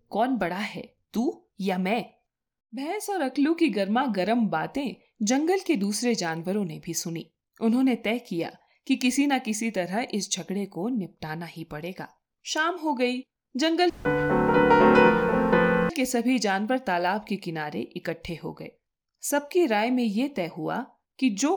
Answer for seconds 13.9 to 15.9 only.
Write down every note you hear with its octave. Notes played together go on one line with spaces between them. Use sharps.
D3 B4
F#3 A3 C4
A#4
D3 B4
A#4
F#3 A3 C4
B4
F3 A#4
A3 C4
F3 B4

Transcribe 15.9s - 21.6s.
के सभी जानवर तालाब के किनारे इकट्ठे हो गए। सबकी राय में ये तय हुआ कि जो